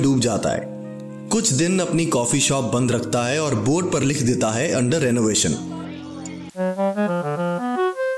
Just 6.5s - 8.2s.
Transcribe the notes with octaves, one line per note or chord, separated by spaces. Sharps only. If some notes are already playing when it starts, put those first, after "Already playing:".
F#3
G3
G#3
F3
D3
F3
B3
F#4
C5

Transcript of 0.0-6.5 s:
डूब जाता है। कुछ दिन अपनी कॉफ़ी शॉप बंद रखता है और बोर्ड पर लिख देता है अंडर रेनोवेशन।